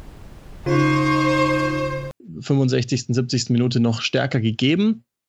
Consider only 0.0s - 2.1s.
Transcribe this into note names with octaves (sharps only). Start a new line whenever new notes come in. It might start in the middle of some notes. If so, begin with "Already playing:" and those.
C#3 D#4 F4 C5 C#6